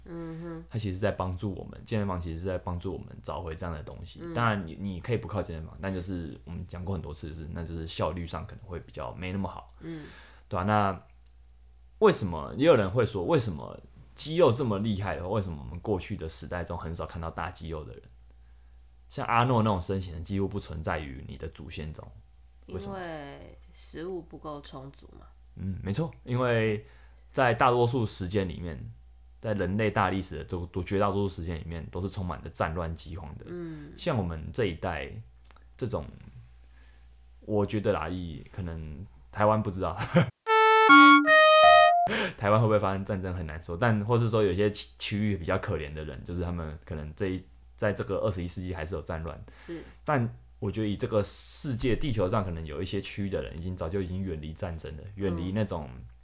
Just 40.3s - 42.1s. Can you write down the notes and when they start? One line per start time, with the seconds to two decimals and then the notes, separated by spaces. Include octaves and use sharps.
40.49 A4
40.89 D4 C#6 F6
41.27 D#5 A#6
41.63 F5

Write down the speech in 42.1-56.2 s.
台湾会不会发生战争很难说，但或是说有些区区域比较可怜的人，就是他们可能这一在这个二十一世纪还是有战乱，是，但我觉得以这个世界地球上可能有一些区域的人，已经早就已经远离战争了，远离那种